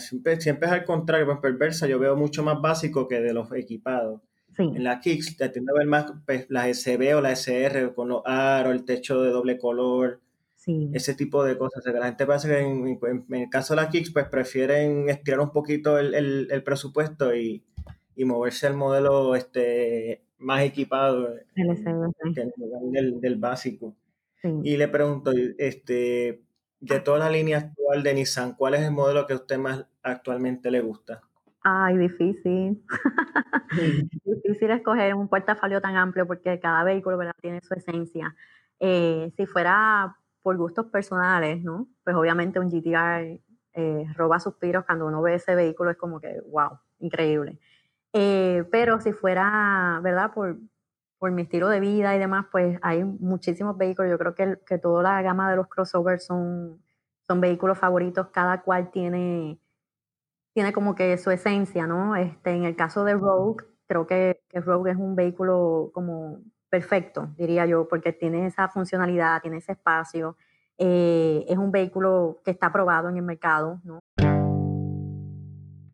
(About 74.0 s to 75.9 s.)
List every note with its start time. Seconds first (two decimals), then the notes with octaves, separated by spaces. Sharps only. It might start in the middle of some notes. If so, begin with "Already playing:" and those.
74.19 G2 D3